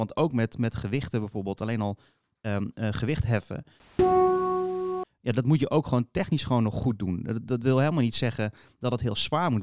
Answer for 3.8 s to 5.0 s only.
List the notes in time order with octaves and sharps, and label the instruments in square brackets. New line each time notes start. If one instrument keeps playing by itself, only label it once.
[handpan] F#4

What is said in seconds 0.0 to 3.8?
want ook met, met gewichten bijvoorbeeld, alleen al uh, gewicht heffen,